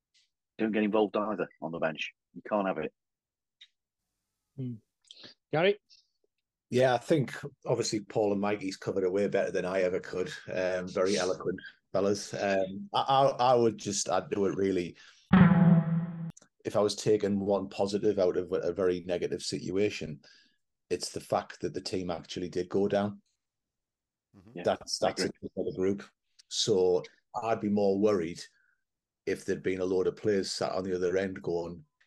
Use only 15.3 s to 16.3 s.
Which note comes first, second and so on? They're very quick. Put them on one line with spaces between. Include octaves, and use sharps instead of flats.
F#3 G3 E3